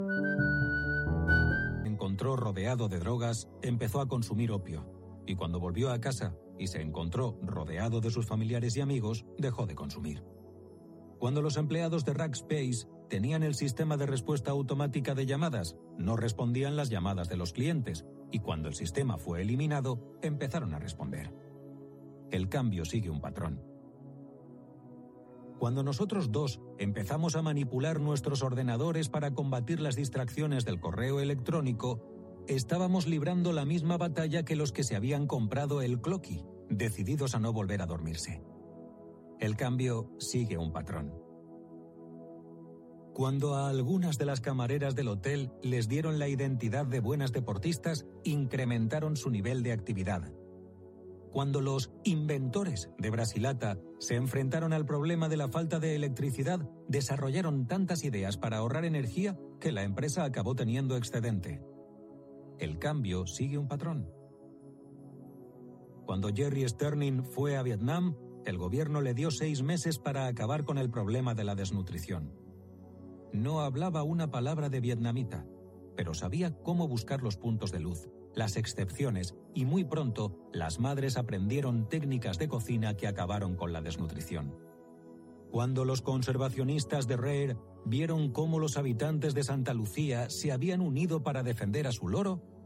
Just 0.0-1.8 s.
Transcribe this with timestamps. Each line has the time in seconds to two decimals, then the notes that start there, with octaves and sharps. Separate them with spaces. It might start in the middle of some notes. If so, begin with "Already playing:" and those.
Already playing: G3
0.09 F#6
0.17 D3
0.23 G6
0.38 D2 F#6
0.61 D2
0.83 D3
1.06 E2
1.28 E1 F#6
1.51 E1 G6